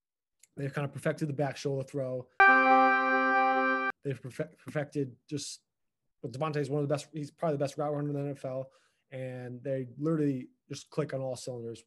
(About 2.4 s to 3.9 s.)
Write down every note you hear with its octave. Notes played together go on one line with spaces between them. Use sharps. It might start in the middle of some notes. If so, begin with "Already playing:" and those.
Already playing: G4 G5
C4
G4
C4
G4
C4
G4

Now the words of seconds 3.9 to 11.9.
They've perfect, perfected just. But Davante is one of the best. He's probably the best route runner in the NFL, and they literally just click on all cylinders.